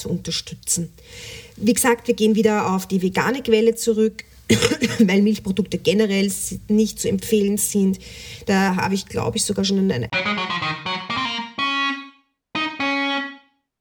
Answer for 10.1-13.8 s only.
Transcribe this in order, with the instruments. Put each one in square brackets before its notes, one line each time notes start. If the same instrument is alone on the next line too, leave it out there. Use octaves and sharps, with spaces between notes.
[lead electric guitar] F#3
G#3
F#3
F3
D#3
F#3
A#3
C4
A#3
C#4
D#4
C#4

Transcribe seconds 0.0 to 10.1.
zu unterstützen. Wie gesagt, wir gehen wieder auf die vegane Quelle zurück, weil Milchprodukte generell nicht zu empfehlen sind. Da habe ich, glaube ich, sogar schon einen